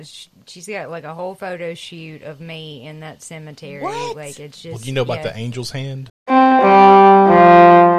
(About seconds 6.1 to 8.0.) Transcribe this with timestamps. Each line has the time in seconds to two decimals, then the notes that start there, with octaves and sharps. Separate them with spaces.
6.29 C4
6.61 G3
7.27 F3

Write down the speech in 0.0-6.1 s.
She, she's got like a whole photo shoot of me in that cemetery. What? Like it's just. Well, you know about yeah. the angel's hand?